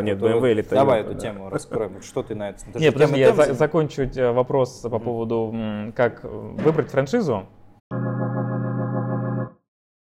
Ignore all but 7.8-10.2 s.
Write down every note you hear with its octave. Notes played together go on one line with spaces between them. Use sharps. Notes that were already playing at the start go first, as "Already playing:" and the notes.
B2 F3 G#3 C#4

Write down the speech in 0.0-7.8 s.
Да, нет, BMW или Toyota. Давай эту да. тему раскроем. Что ты на это? Нет, подожди, я за, закончу вопрос по поводу, как выбрать франшизу.